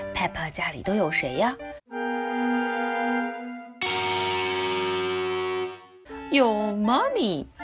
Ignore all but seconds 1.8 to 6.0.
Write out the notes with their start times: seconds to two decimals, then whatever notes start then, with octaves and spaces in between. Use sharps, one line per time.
1.92 B3 G#4 A#4 F5 G5
3.83 F#4 A#4